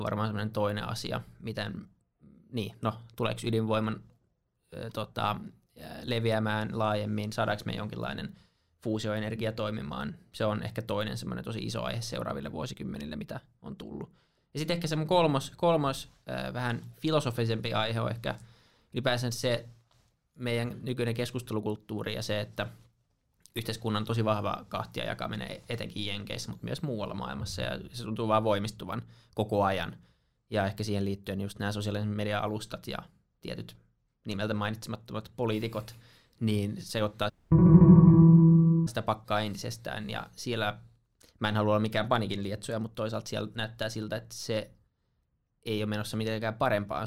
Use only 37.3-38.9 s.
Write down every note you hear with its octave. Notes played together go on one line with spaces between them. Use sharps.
E3
F#3
E3
F#3
E3
F#3
E3
E3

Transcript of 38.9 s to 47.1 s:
sitä pakkaa entisestään ja siellä, mä en halua olla mikään panikin lietsoja, mutta toisaalta siellä näyttää siltä, että se ei ole menossa mitenkään parempaan